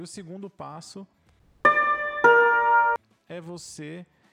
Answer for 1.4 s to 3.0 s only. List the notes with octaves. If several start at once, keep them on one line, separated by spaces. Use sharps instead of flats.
D5
A#4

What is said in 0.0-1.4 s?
E o segundo passo